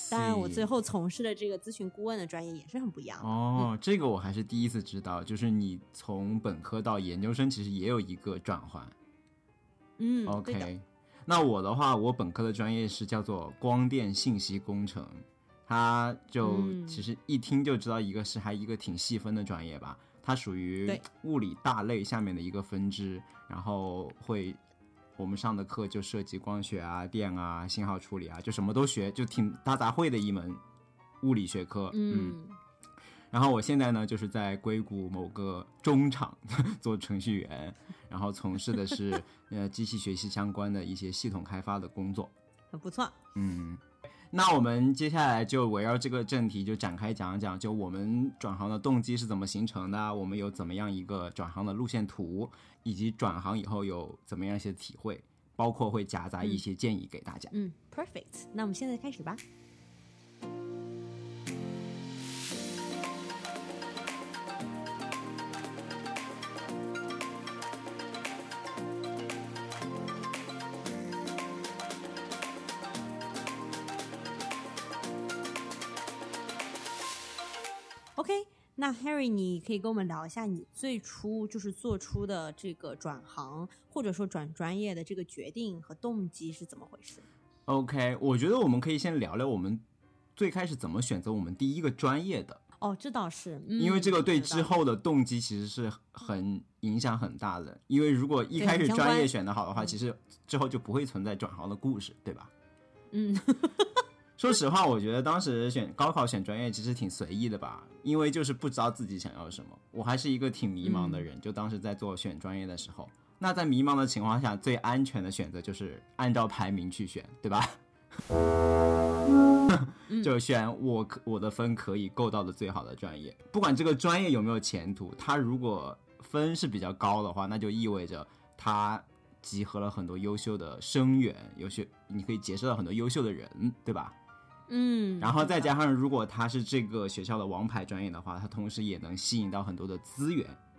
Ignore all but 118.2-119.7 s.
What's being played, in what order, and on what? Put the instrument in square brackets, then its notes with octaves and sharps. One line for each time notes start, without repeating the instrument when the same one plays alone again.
[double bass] E2
[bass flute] C#4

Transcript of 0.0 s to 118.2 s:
当然，我最后从事的这个咨询顾问的专业也是很不一样。哦，这个我还是第一次知道，就是你从本科到研究生其实也有一个转换。嗯，OK。那我的话，我本科的专业是叫做光电信息工程，它就其实一听就知道，一个是还一个挺细分的专业吧，它属于物理大类下面的一个分支，然后会我们上的课就涉及光学啊、电啊、信号处理啊，就什么都学，就挺大杂烩的一门物理学科，嗯。然后我现在呢，就是在硅谷某个中厂做程序员，然后从事的是 呃机器学习相关的一些系统开发的工作，很不错。嗯，那我们接下来就围绕这个正题就展开讲一讲，就我们转行的动机是怎么形成的，我们有怎么样一个转行的路线图，以及转行以后有怎么样一些体会，包括会夹杂一些建议给大家。嗯，perfect。那我们现在开始吧。那 Harry，你可以跟我们聊一下你最初就是做出的这个转行或者说转专业的这个决定和动机是怎么回事？OK，我觉得我们可以先聊聊我们 最开始怎么选择我们第一个专业的。哦，这倒是，因为这个对之后的动机其实是很影响很大的。因为如果一开始专业选的好的话，其实之后就不会存在转行的故事，对吧？嗯。说实话，我觉得当时选高考选专业其实挺随意的吧，因为就是不知道自己想要什么。我还是一个挺迷茫的人，就当时在做选专业的时候，那在迷茫的情况下，最安全的选择就是按照排名去选，对吧？